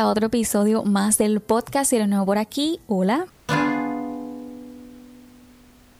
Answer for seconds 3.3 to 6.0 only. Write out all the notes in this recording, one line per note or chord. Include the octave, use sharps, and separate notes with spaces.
B3 D4 F4 G#4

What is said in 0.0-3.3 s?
a otro episodio más del podcast. Si eres nuevo por aquí, hola,